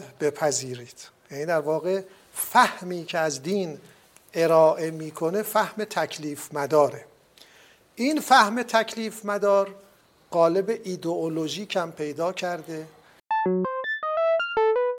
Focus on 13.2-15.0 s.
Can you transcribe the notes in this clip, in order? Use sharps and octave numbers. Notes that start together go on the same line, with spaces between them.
A5
F#3
C5
A6
D#5
E5
F6
A4
B4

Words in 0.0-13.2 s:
بپذیرید. یعنی در واقع فهمی که از دین ارائه می‌کنه فهم تکلیف مداره این فهم تکلیف مدار قالب ایدئولوژیک هم پیدا کرده